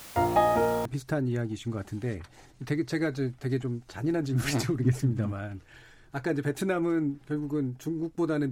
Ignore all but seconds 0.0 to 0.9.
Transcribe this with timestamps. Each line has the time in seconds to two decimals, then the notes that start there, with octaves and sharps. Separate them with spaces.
0.16 A#1 F5 A#5
0.36 D#5 G#5
0.55 A#3 A#4 D#5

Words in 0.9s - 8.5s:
비슷한 이야기이신 것 같은데 되게 제가 되게 좀 잔인한 질문인지 모르겠습니다만 아까 이제 베트남은 결국은 중국보다는